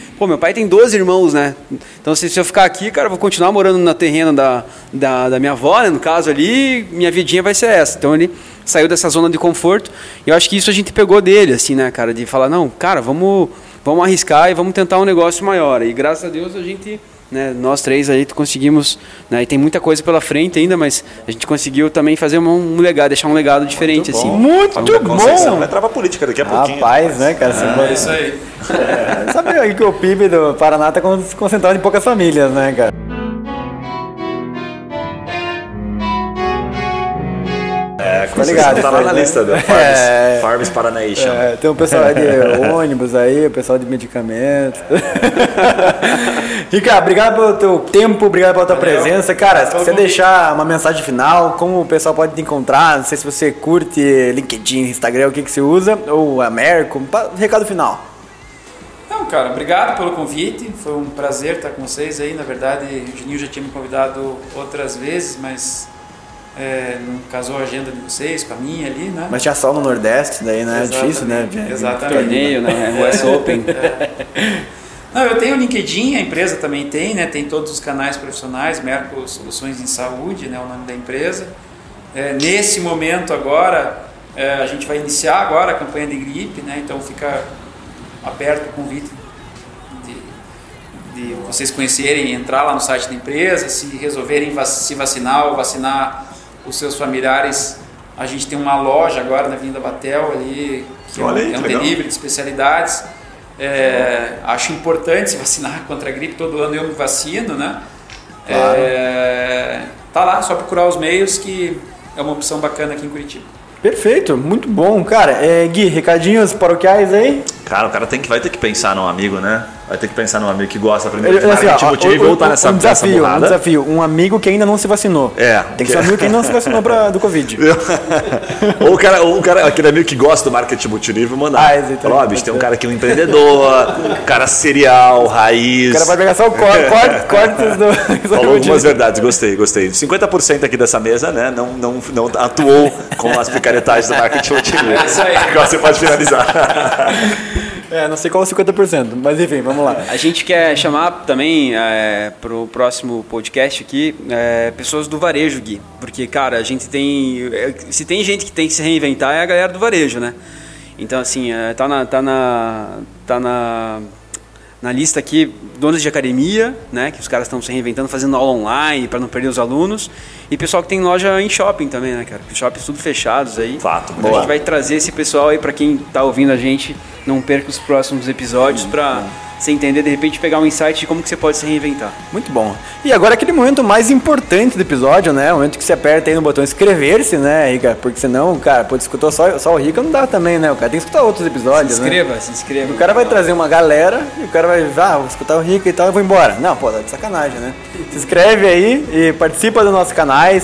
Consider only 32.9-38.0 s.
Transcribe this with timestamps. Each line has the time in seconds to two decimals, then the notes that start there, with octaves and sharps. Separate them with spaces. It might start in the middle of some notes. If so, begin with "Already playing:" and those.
Already playing: A#1 A2 E3 G3
33.09 A3 B3
33.45 D2 C3 F3 B3 C#4
33.82 E4 F#4
34.18 E2 B2 G3 E4 F#4
34.55 D#4 F4
34.91 G#1 F#2 D3 F3 D4 E4
35.28 D#4 F4
35.65 A#1 G#2 F3
36.00 E4 F#4
36.36 C#2 B2 G3 F#4 G#4
36.73 F#4 G#4
37.10 C#2 C3 D#3 F#3
37.46 F#4 G#4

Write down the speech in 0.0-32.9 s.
pô, meu pai tem 12 irmãos, né? Então se, se eu ficar aqui, cara, vou continuar morando na terreno da, da, da minha avó, né? No caso ali, minha vidinha vai ser essa. Então ele saiu dessa zona de conforto. E eu acho que isso a gente pegou dele, assim, né, cara? De falar, não, cara, vamos, vamos arriscar e vamos tentar um negócio maior. E graças a Deus a gente né, nós três aí conseguimos, né, e tem muita coisa pela frente ainda, mas a gente conseguiu também fazer um, um legado, deixar um legado diferente muito assim. Muito bom. Vai entrar política daqui a pouquinho. Rapaz, né, cara? É, é isso aí. É, sabe que o PIB do Paraná está concentrado em poucas famílias, né, cara?